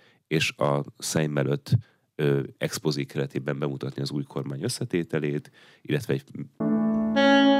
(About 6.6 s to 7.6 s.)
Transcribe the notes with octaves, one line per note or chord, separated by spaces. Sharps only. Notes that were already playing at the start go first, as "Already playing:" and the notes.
Already playing: E3 A3 D4
C#4